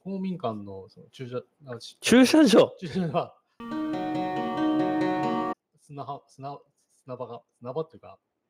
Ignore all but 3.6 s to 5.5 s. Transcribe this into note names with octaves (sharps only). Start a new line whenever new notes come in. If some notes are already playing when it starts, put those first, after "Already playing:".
Already playing: A#3
D#4
F#3
F#3
A#3
D#4
F#3
F#3
A#3